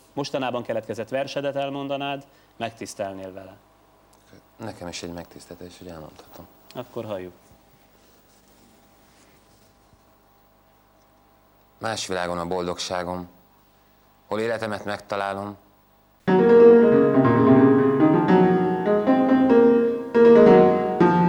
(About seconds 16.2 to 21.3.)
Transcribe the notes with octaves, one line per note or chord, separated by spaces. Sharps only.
F#3
A#3
A#3
A#3
A#3
G#3
C#3
C3
A#2
C#3
C3
C#3
C#3
D#3
F3
F#3
G#3
C4
C4
A#3
A#3
A#3
G#3
F#3
F3